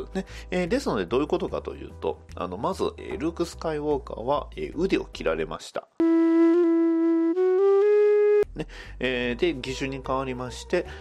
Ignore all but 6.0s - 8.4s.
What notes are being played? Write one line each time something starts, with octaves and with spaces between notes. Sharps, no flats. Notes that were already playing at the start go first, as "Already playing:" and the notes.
Already playing: E4
F4
E4
F#4
G4
G#4